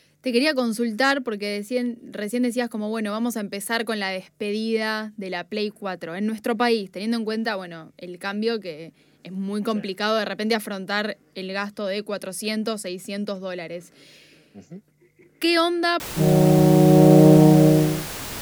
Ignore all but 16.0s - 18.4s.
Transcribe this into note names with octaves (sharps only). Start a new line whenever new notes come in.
D#3 F#3